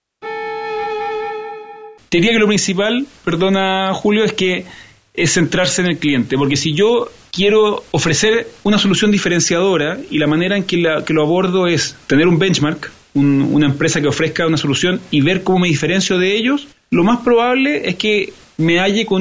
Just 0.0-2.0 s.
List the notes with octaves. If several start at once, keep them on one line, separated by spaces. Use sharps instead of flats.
A4 G#5